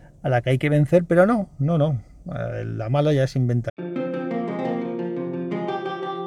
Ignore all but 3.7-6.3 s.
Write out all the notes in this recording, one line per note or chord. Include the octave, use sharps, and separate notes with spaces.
F3
F3 C4
F3 C4
F3 A#3
C3 G#3
C4
F3 A#3
F3
F3
C3
F3
F3 G#3
F3 G4
F3 G4
F3 G4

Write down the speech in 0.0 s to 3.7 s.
a la que hay que vencer, pero no, no, no, la mala ya se inventa